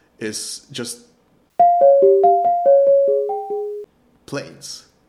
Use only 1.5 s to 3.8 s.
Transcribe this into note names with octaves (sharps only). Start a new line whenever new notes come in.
F5
C#5
G4
F5
F5
C#5
C#5
G#4
G5
G#4